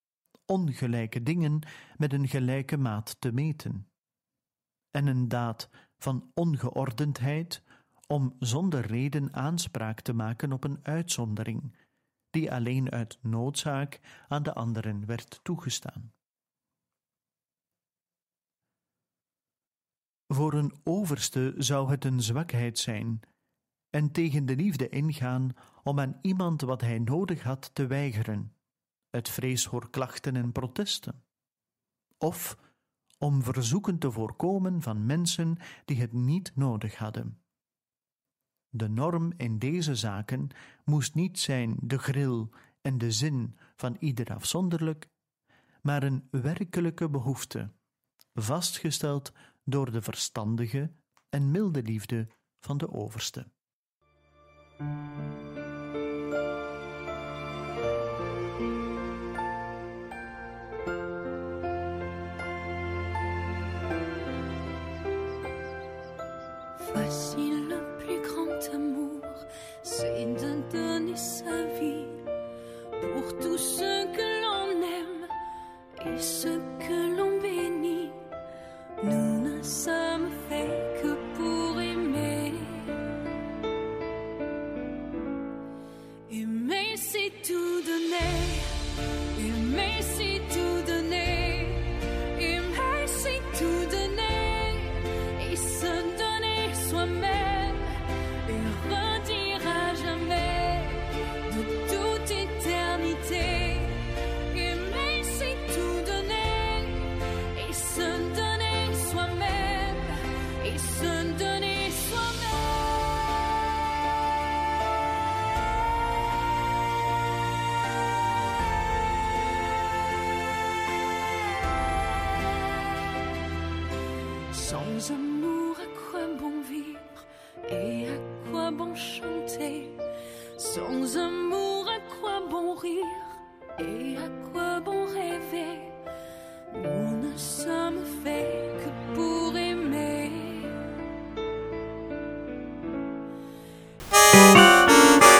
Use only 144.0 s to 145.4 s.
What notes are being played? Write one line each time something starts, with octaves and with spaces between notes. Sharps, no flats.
G#4 D5 D#5
G3 B4
C4 F4 C#5 D5 F#5
A#3 C#4 D4 A4
A#3 C#4 F#4 G#4 D5